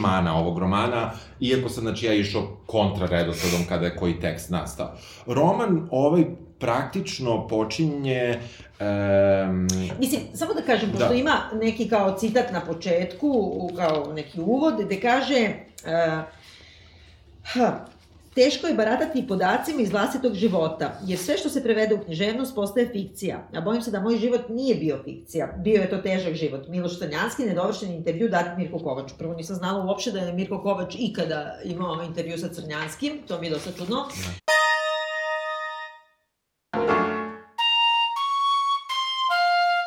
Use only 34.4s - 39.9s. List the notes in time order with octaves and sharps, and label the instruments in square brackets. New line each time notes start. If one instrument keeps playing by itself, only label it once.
[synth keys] D#5 A#5 D#6 A6 A#6
[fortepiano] D2 [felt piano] F4 A#4
[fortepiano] F#2 D4 F4 [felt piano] A3 G#5 C#6
[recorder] A#5
C#6
C6
F5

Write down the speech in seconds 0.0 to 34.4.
mana ovog romana, iako sam, znači, ja išao kontra redosledom kada je koji tekst nastao. Roman ovaj praktično počinje... Um, Mislim, samo da kažem, pošto Da. ima neki kao citat na početku, kao neki uvod, gde kaže... Uh, ha, Teško je baratati podacima iz vlastitog života, jer sve što se prevede u književnost postaje fikcija. A bojim se da moj život nije bio fikcija. Bio je to težak život. Miloš Crnjanski, nedovršen intervju dat Mirko Kovaču. Prvo nisam znala uopšte da je Mirko Kovač ikada imao intervju sa Crnjanskim, to mi je dosta čudno.